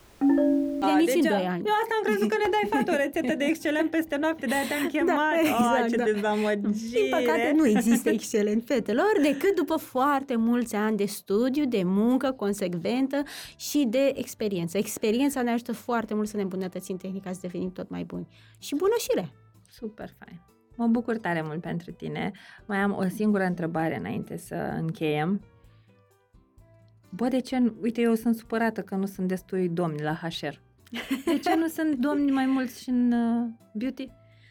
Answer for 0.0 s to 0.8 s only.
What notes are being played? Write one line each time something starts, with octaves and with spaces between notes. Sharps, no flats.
C#4
E4
D5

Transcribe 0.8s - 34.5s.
vine nici deci în doi ani. Eu asta am crezut că ne dai fată o rețetă de excelent peste noapte, de-aia te-am chemat. Da, oh, exact, ce da. dezamăgire. Din păcate nu există excelent fetelor decât după foarte mulți ani de studiu, de muncă consecventă și de experiență. Experiența ne ajută foarte mult să ne îmbunătățim tehnica, să devenim tot mai buni. Și bună și re. Super fain. Mă bucur tare mult pentru tine. Mai am o singură întrebare înainte să încheiem. Bă, de ce... nu- Uite, eu sunt supărată că nu sunt destui domni la HR. De ce nu sunt domni mai mulți și în uh, beauty?